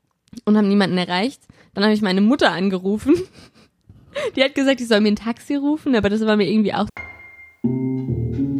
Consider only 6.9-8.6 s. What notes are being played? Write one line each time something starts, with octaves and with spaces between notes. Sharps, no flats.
C7
C3
D#1
C#3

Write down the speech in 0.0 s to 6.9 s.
und haben niemanden erreicht. Dann habe ich meine Mutter angerufen. Die hat gesagt, ich soll mir ein Taxi rufen, aber das war mir irgendwie auch